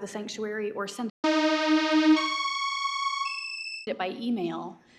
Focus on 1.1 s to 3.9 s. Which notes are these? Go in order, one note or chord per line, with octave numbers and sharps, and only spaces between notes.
D#4
C#6
E7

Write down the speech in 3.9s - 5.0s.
it by email